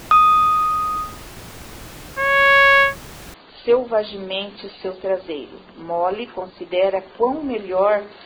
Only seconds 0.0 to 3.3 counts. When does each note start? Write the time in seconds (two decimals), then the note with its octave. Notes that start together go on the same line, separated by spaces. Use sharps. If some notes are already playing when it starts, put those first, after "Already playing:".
0.11 D#6
2.19 C#5